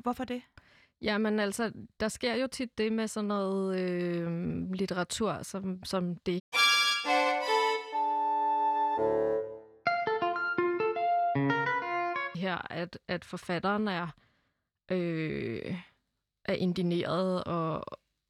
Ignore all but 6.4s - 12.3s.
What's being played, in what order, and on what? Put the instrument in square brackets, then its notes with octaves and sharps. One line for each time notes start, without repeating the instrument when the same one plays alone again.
[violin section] D6 F6 G#6
D4 C5 F#5
A4 B5
[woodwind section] D4 G#4 A5
D2 A2
[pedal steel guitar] F5
A4
F4
F6
F4
A4
F5
C#3
A#4
B4
F4
C#5